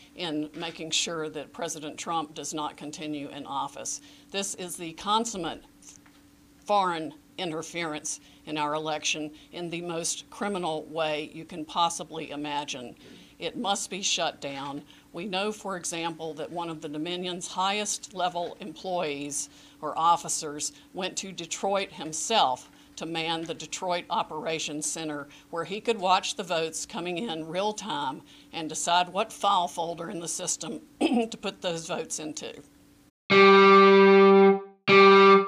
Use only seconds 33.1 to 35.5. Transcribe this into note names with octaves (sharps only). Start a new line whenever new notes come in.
G3
G3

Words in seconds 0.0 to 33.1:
in making sure that President Trump does not continue in office. This is the consummate foreign interference in our election in the most criminal way you can possibly imagine. It must be shut down. We know, for example, that one of the Dominion's highest level employees or officers went to Detroit himself to man the Detroit Operations Center where he could watch the votes coming in real time and decide what file folder in the system to put those votes into.